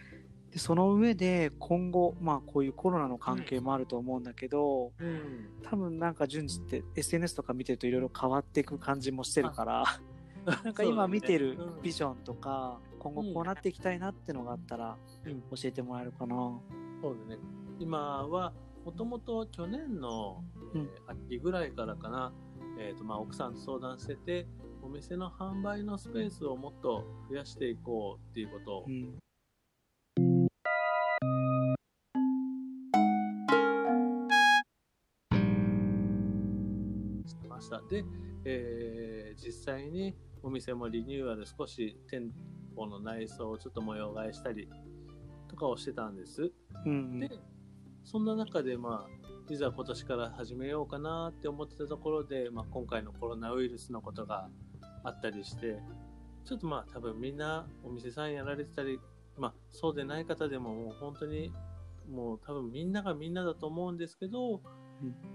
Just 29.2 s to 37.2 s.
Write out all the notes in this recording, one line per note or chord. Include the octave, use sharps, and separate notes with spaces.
C3 F3
D#5 F5 B5
C3 D#5
C4
G#3 D#4 F#5
C#4 A#4 C6
B3 F5 F#5
G#5
A#1 G#2 B2 G3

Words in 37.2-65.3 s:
してました。で、えー実際にお店もリニューアル少し店舗の内装をちょっと模様替えしたりとかをしてたんです。うん。で、そんな中でまあ、いざ今年から始めようかなって思ってたところで、まあ、今回のコロナウイルスのことがあったりして、ちょっとまあ多分みんなお店さんやられてたり、まあそうでない方でももう本当にもう多分みんながみんなだと思うんですけど、うん。